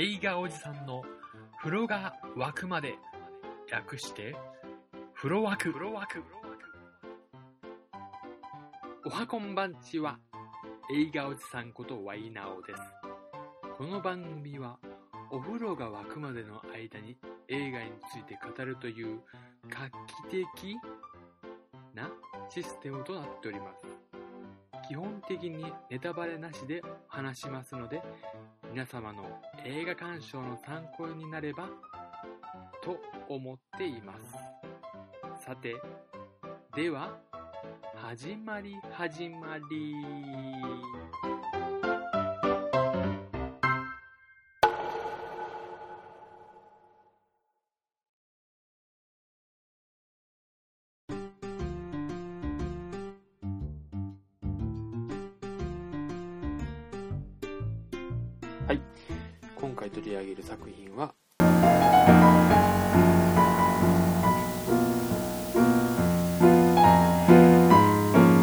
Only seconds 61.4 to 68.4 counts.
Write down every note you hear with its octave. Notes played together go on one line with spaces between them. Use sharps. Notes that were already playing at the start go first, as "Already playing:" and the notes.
Already playing: F1 F2 F3 A#3 D#4 C#5
F1 F5
G#5
F#5
F2 F3 A#3 D#4
B5
F#1 G#5
F#2 F3
F#1 B5
B5
F#2 F3
B1 B5
B2 A#3 F4
B1
B2 A#3 F4
F2
F3 B3 F4
G#5
F2 A#5
F3 B3 F4
G#2 B5
F3 A#3 C#4